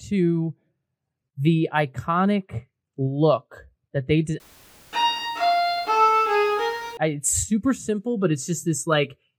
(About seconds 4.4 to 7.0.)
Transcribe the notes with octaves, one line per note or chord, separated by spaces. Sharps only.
A#5
F5
A4
G#4
A#4